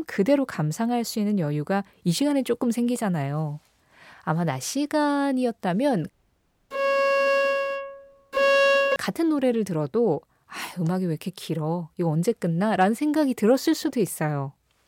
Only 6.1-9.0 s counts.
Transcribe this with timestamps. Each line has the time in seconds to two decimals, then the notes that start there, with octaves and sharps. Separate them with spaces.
6.76 C#5
8.35 C#5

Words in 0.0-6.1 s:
그대로 감상할 수 있는 여유가 이 시간에 조금 생기잖아요. 아마 낮 시간이었다면